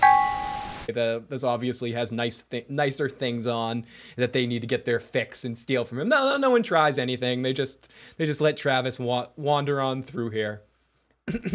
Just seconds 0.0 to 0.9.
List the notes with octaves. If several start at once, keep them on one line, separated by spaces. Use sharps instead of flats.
G5 G#5 C#6 B6